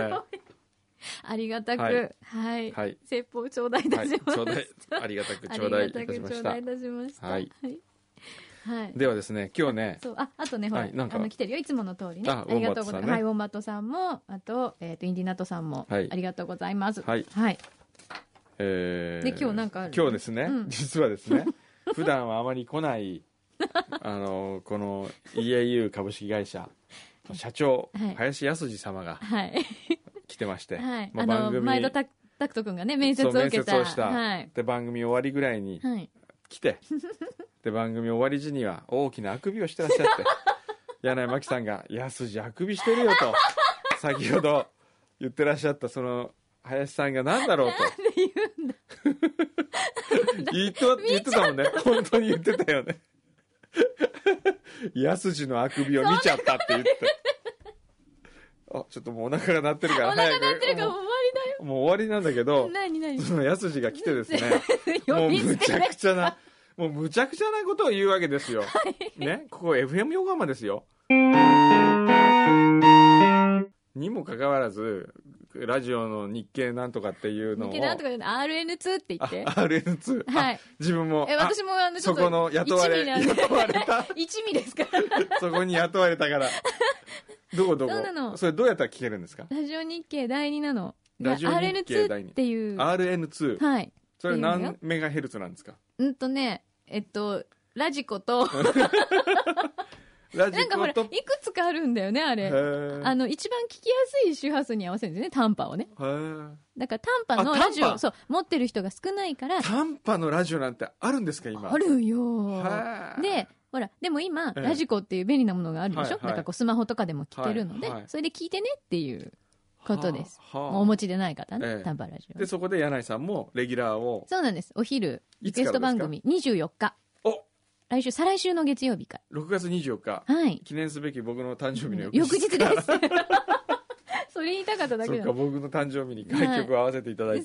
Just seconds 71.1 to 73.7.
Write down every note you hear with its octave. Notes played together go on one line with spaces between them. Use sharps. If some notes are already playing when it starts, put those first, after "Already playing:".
Already playing: C4
D3 A#5
G#3
B3 A#5
D#3
D#3 A#5
G3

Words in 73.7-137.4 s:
にもかかわらず、ラジオの日経なんとかっていうのを。日経なんとかで RN2 って言って。あ RN2。はいあ自分も。え、私もあの、ちょっと。そこの雇われ、雇われた。一味ですから。そこに雇われたから。どこどこ？そうなのそれどうやったら聞けるんですか？ラジオ日経第2なの。ラジオ日経第 RN2 二っていう。?RN2。はい。それ何メガヘルツなんですか？うんとね、えっと、ラジコと、なんかほら、い。くつかあるんだよね、あれ。あの、一番聞きやすい周波数に合わせるんですよね、短波をね。だから短波のあラジオ、そう、持ってる人が少ないから、短波のラジオなんてあるんですか今？あるよで、ほら、でも今、ええラジコっていう便利なものがあるでしょ、はいはいなんかこうスマホとかでも聞けるので、それで聞いてねっていうことです。お持ちでない方ね、ええ短波ラジオ。で、そこで柳井さんもレギュラーを、そうなんです。お昼、リクエスト番組24日。お来週、再来週の月曜日か !6 月24日。ら。はい。記念すべき僕の誕生日の翌翌日からです。それ言いたかっただそっか、けだ。僕の誕生日に楽曲を合わせていただいて。